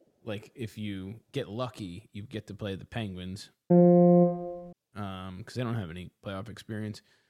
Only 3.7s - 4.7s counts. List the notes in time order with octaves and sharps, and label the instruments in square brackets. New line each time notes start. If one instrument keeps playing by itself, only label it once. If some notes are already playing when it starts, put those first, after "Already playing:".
Already playing: [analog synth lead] F3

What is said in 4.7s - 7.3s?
because they don't have any playoff experience,